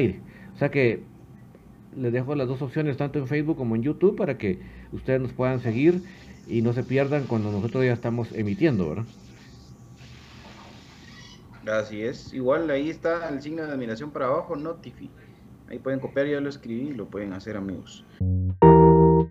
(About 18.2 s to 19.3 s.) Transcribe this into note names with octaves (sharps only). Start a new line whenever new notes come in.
F#2
D#2 E3 E4 G4 A#4 A#5